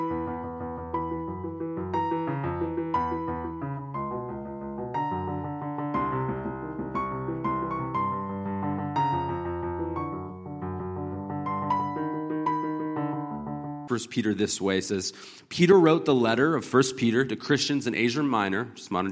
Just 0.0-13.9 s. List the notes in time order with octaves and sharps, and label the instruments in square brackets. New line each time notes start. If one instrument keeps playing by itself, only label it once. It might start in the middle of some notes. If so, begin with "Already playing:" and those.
Already playing: [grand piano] E3 B5
E2
E2
E2
E2
E2
E3 B5
E3
F#2
E3
E3
F#2
E3 A#5
E3
C#3
F2
E3
E3
E2 B5
E3
E2
E3
C#3
C#3
C#2 C6
B2
C#2
C#2
C#2
B2
D3 A#5
F#2
D3
D3
D3
D3
C2 C6
C3
C2
C2
D#3
C2
C2 C#6
C3
E3
C2 C6
E3
C#6
C3
G2 C6
G2
G2
G2
D3
D3
C#3 A#5
F2
F2
F2
F2
E3
D3 C#6
F#2
F#2
D3
F#2
F#2
D3
G2
D3
G2 C6
D3
B5
D3
D#3
D#3
D#3
D#3 B5
D#3
D#3
D3
D3
D2
D3
D3